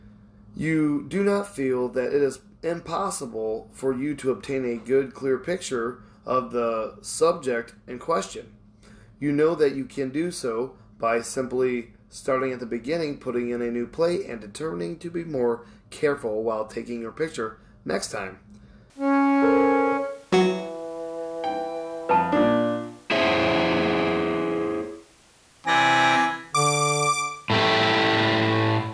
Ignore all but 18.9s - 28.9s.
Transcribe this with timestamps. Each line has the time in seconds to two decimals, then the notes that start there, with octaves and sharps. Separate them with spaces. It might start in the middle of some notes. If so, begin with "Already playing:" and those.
18.98 C#4
19.42 A4 A#4 C5
20.32 E3 F#3 F#4
21.44 G5
22.09 F2 B4 A5
22.32 A#2 D4
23.11 E4 G#4 C5 C#5 E5
25.67 C3 E3 D5 G#5 A#6
26.54 D3 D6
27.50 A2 A3 G4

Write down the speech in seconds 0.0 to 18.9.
you do not feel that it is impossible for you to obtain a good, clear picture of the subject in question. You know that you can do so by simply starting at the beginning, putting in a new plate, and determining to be more careful while taking your picture next time.